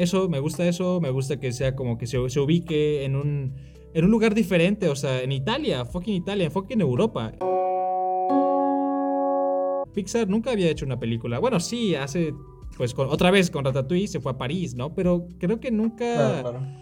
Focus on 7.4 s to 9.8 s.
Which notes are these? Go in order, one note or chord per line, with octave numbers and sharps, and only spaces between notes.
F#3
C#4